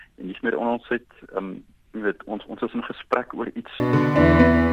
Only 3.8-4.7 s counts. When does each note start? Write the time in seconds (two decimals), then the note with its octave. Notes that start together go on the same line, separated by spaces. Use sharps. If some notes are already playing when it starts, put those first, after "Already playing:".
Already playing: B2 D4
3.93 D3
4.16 E2 E3 D4
4.39 B3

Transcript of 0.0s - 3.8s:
en dis meer ons het um, jy weet ons ons is in gesprek oor iets